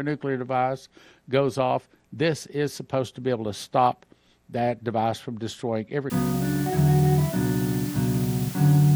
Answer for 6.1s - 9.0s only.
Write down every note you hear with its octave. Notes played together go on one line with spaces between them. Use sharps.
C#2 C#3 F#3 B3
D4
F#4
E2 D3 F#3 E4
F#4
F#4
E4
C#2 B2 F#3 D4
C#2 B2 F#3
F#2 D3 F#3 C#4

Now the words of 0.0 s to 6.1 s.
nuclear device goes off, this is supposed to be able to stop that device from destroying every